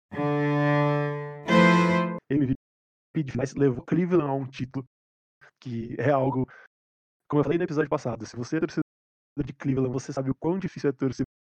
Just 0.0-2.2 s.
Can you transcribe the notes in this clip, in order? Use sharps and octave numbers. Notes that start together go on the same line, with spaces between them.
D3
F3 A3 E4 B4 C5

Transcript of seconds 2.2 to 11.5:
MVP de finais, levou Cleveland a um título, que é algo, como eu falei no episódio passado, se você é torcedor de Cleveland, você sabe o quão difícil é torcer